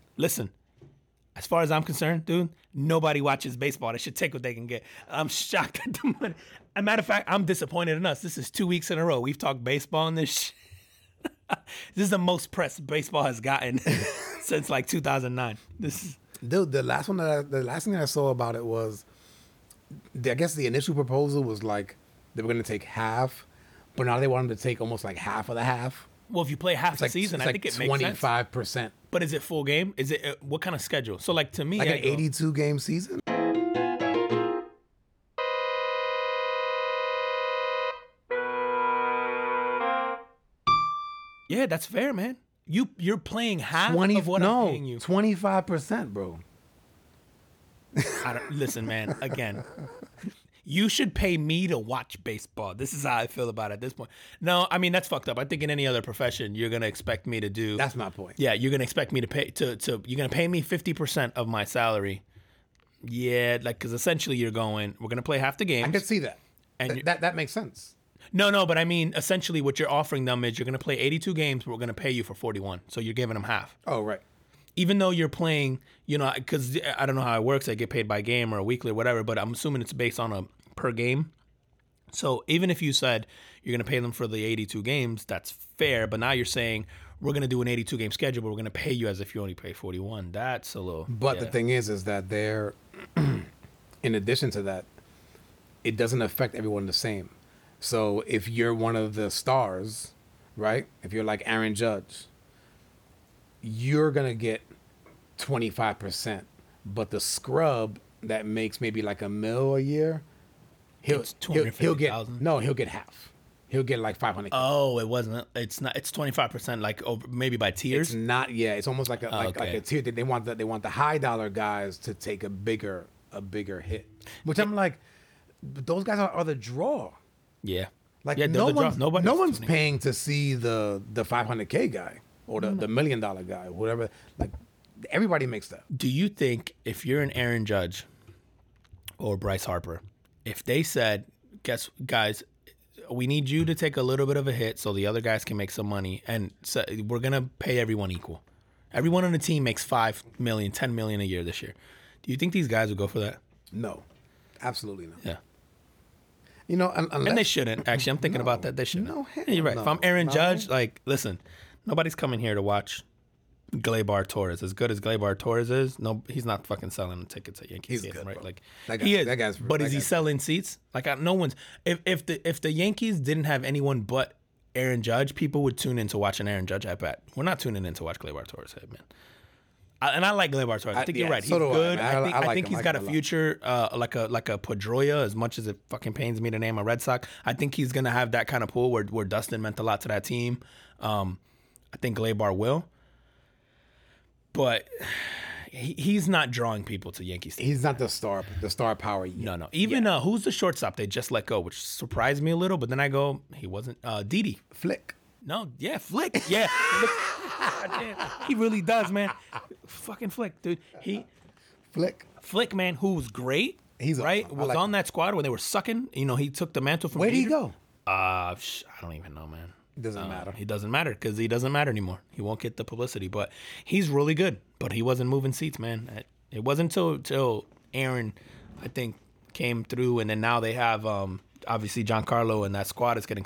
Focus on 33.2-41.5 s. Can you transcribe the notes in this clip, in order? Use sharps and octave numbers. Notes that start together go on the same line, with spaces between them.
E3 A#3 C4 E4 G#4 D#5
F4
B3 F4 G#5
G2 E4 C#5 E5 F5 G#5
F4 A#4
C4 C#4 F4 G#4 A#4
B4 C5 D#5
B2 A#4 B4
A#3 C4
D6